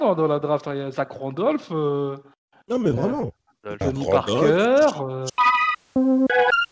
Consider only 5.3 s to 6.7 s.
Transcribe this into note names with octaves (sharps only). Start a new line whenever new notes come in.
B5 D#6
C4
B4 F#5 G#5
F6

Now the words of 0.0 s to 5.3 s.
dans, la draft. Il y a Zach Randolph. non, mais vraiment. Johnny Parker.